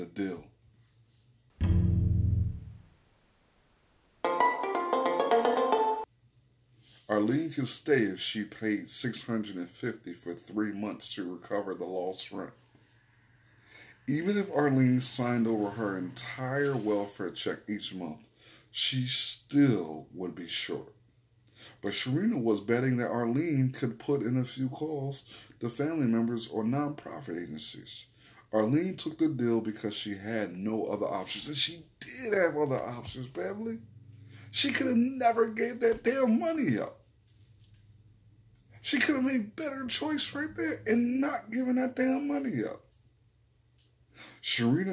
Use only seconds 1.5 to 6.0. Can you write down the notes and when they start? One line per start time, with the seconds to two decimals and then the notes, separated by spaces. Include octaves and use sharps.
1.61 D1 F2
4.24 F3
4.40 B5
4.63 G4
4.75 F4
4.93 C4
5.06 F3
5.20 C#5
5.31 A#3
5.45 B3
5.57 C4
5.72 A4